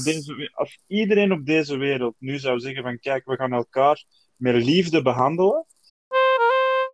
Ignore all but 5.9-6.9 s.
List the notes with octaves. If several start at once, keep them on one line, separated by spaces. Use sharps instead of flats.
C5
A#4
C5